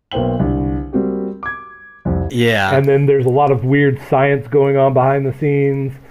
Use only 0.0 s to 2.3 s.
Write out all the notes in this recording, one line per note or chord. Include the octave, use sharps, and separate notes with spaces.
B1 A#3 B3 C5 G5 F#7
C2 D3
G3 A#3 C4 F#4 G4
D6 G#6
C2 F2